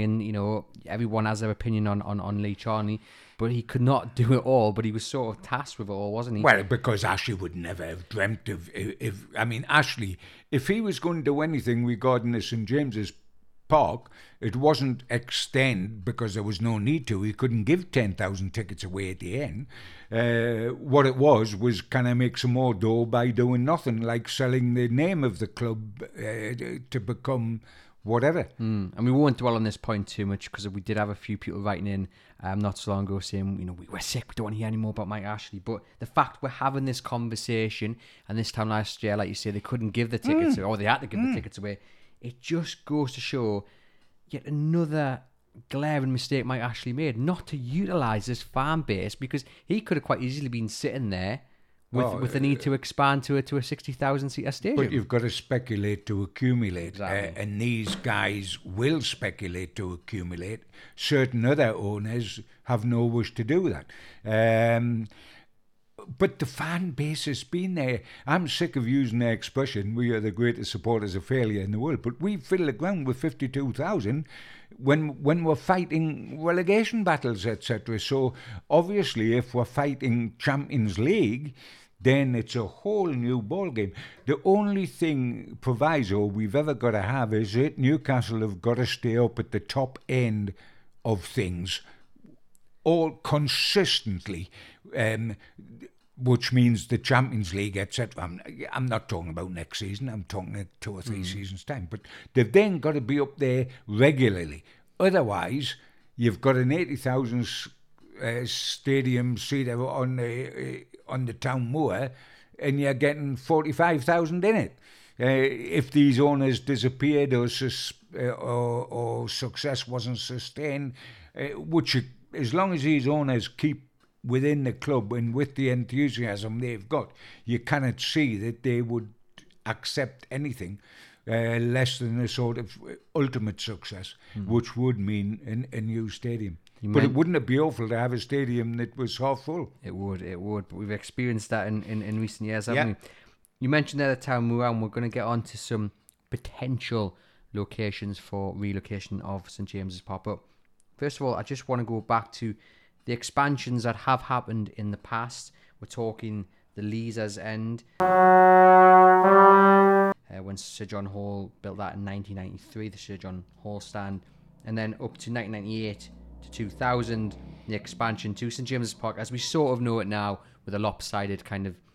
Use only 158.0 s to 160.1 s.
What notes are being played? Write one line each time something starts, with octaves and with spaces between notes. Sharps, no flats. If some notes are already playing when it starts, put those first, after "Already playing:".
Already playing: F#3
G3